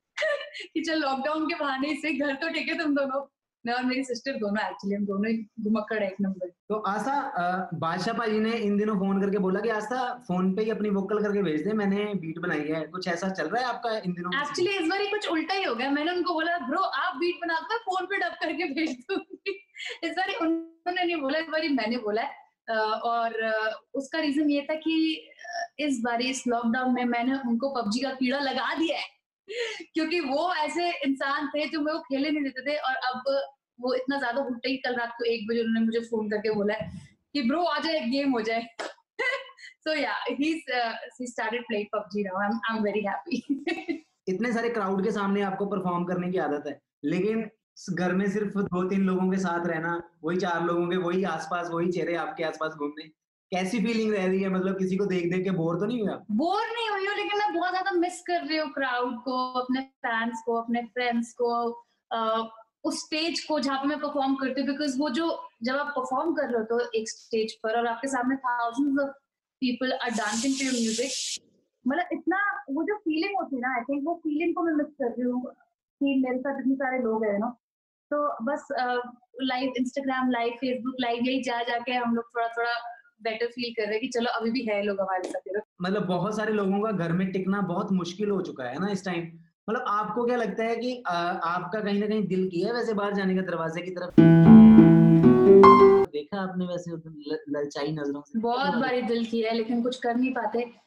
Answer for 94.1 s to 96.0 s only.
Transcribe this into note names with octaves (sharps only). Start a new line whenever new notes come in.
E3
D2
E3
B2
G3
C6
G4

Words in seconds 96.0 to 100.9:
देखा आपने वैसे ललचाई नज़रों से? बहुत बारी दिल किया है लेकिन कुछ कर नहीं पाते.